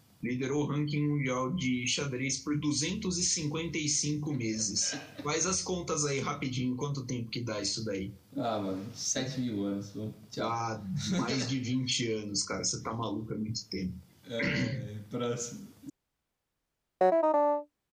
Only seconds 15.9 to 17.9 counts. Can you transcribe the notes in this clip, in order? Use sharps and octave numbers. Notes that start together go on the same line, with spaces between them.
F#3
E4
D#4
D4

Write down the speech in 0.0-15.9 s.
Liderou o ranking mundial de xadrez por 255 meses. Faz as contas aí rapidinho, quanto tempo que dá isso daí? Ah, mano, 7 mil anos. Tchau. Ah, mais de 20 anos, cara. Você tá maluco há muito tempo. É, próximo.